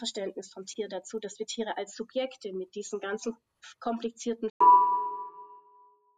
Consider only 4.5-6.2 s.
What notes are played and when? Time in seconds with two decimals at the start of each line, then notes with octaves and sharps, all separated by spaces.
4.60 G#4 B5